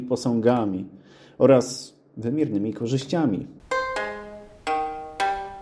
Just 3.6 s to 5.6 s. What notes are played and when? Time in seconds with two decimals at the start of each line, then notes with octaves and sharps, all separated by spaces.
3.71 C5
3.96 G#3
4.67 D#3
5.20 G3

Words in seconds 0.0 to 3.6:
posągami oraz wymiernymi korzyściami